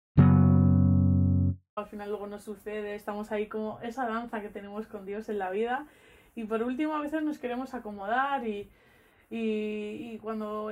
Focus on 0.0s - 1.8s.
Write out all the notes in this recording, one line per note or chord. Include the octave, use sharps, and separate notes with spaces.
F#2 C#3 F#3 B3